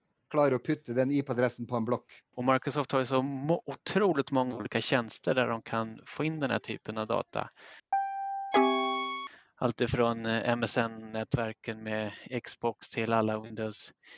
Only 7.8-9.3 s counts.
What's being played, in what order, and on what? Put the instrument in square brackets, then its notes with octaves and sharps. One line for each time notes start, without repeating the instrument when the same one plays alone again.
[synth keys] G5
[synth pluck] C4 G4 E5 [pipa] G#5 [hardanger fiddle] C#6